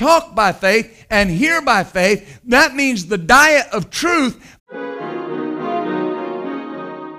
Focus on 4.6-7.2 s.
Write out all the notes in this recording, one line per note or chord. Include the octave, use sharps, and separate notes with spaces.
F3 A#3 C#4 G#4 B4
D#3 F#3 A#3 C#4 F4
D#3 F#3 B3 D#4
D#3 G#3 B3 F4
D#3 F#3 B3 D#4
F#3 A#3 C#4 F4
F3 G#3 C#4 D#4
D#3 F#3 C#4 D#4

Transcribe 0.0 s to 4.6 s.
talk by faith, and hear by faith, that means the diet of truth